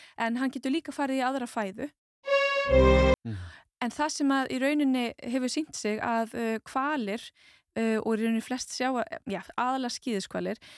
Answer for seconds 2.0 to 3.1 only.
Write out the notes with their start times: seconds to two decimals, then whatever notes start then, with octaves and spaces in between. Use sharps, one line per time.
2.28 C#5
2.69 C2 C3 D#3 G3 C5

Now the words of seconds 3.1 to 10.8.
Mm. En það sem að í rauninni hefur sínt sig að uh, kvalir uh, og í rauninni flest sjá, já, aðala skýðiskvalir,